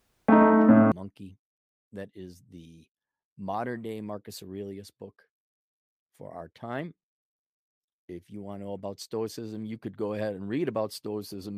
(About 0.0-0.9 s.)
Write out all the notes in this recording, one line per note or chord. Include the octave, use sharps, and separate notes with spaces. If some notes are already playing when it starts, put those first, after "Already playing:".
A3 D#4
A2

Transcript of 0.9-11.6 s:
monkey that is the modern day marcus aurelius book for our time if you want to know about stoicism you could go ahead and read about stoicism